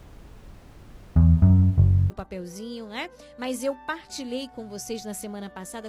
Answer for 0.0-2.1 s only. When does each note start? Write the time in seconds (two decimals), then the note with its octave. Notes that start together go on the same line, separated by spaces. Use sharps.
1.16 E2
1.42 F#2
1.78 F#1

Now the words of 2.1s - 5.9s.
o papelzinho, né? Mas eu partilhei com vocês na semana passada